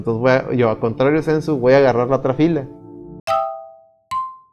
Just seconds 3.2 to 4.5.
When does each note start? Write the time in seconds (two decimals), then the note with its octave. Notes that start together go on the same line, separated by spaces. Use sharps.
3.27 E5 G5 D#6 E6
4.11 C6